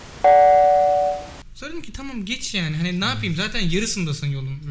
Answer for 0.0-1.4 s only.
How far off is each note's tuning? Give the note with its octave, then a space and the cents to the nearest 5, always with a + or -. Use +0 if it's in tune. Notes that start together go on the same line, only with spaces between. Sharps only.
D5 -20 F#5 +0